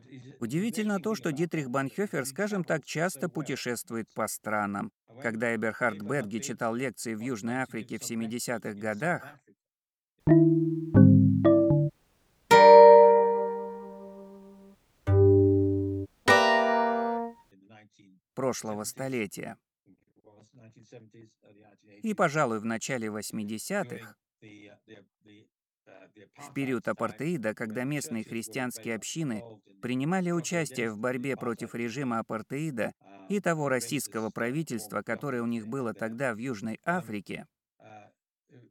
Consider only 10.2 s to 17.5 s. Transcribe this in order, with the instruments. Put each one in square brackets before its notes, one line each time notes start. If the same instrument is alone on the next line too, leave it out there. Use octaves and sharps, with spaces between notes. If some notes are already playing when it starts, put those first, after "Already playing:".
[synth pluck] D#3 D#4 E4
G#2 D3 D#3 G3 C4
E4 D5
D3
[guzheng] G3 A#4
[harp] G2
[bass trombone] A#3 [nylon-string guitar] G4 E5 [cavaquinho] B4 D5 [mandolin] A#5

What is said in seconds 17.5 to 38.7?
прошлого столетия, и, пожалуй, в начале 80-х, в период апартеида, когда местные христианские общины принимали участие в борьбе против режима апартеида и того российского правительства, которое у них было тогда в Южной Африке,